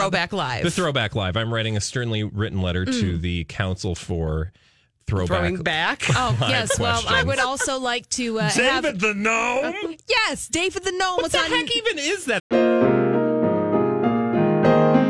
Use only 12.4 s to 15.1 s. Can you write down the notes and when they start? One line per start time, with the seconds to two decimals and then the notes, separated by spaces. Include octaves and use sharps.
12.51 A#3 F4 C5 D#5
12.81 C3 G#3 F4 A#4
13.12 A#3 D#4 A#4
13.42 G#2 F3 G#3 D#4
13.72 C3 G#3 F4 G#4
14.02 A#2 A#3 G#4 F5
14.33 D#3 G#3 F4
14.63 D#3 A#3 G#4 C5 D#5
14.94 G#3 C4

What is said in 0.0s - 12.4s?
Throwback Live. The Throwback Live. I'm writing a sternly written letter to Mm. the Council for Throwback. Throwing back. Oh, yes. Well, I would also like to uh, have. David the Gnome. Yes, David the Gnome What was the on. heck even is that?